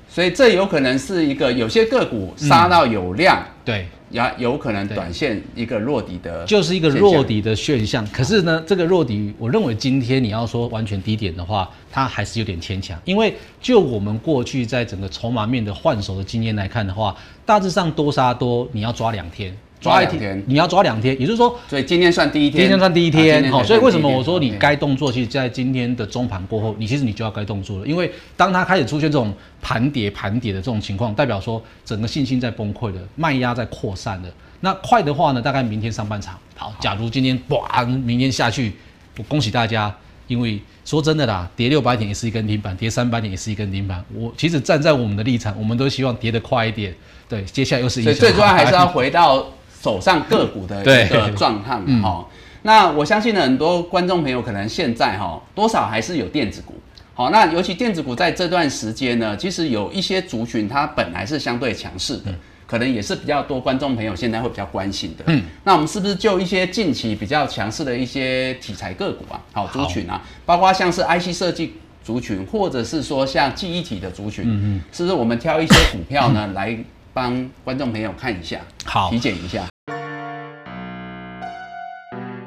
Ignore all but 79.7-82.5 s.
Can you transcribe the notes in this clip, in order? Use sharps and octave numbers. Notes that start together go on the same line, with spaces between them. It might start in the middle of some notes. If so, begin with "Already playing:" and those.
D3 A#4 F5 C#6 A6
B1
F5 F#5
B2 G3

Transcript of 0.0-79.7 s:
所以这有可能是一个有些个股杀到有量，对，也有可能短线一个弱底的，就是一个弱底的现象。可是呢，这个弱底，我认为今天你要说完全低点的话，它还是有点牵强。因为就我们过去在整个筹码面的换手的经验来看的话，大致上多杀多，你要抓两天。抓一天，你要抓两天，也就是说，所以今天算第一天，今天算第一天，好，所以为什么我说你该动作，其实在今天的中盘过后，你其实你就要该动作了，因为当它开始出现这种盘跌盘跌的这种情况，代表说整个信心在崩溃的，卖压在扩散的。那快的话呢，大概明天上半场，好，假如今天哇，明天下去，我恭喜大家，因为说真的啦，跌六百点也是一根停板，跌三百点也是一根停板。我其实站在我们的立场，我们都希望跌得快一点，对，接下来又是一，所以最重要还是要回到。手上个股的一个状况哈，那我相信呢很多观众朋友可能现在哈多少还是有电子股，好，那尤其电子股在这段时间呢，其实有一些族群它本来是相对强势的，可能也是比较多观众朋友现在会比较关心的。嗯，那我们是不是就一些近期比较强势的一些题材个股啊，好族群啊，包括像是 IC 设计族群，或者是说像记忆体的族群，嗯嗯，是不是我们挑一些股票呢 来？帮观众朋友看一下，好，体检一下。